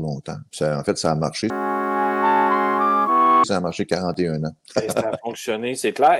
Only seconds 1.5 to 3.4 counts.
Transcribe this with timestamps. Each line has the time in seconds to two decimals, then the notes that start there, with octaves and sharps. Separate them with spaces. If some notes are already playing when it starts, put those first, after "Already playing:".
Already playing: G#3 C#4 F#4
1.92 G#5
2.21 A5
2.50 C6
2.78 D6
3.07 B3 E4 G4 C#6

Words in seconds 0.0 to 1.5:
longtemps. Ça, en fait, ça a marché.